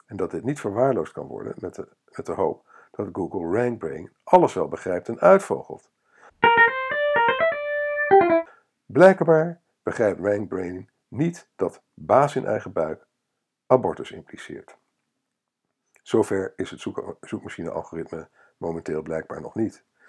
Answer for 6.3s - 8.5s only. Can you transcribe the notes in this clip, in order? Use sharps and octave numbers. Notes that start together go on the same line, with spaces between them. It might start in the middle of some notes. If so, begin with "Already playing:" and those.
A#4
A#4
C5
D5
A#4
C5
E5
D5
G4
F4
E4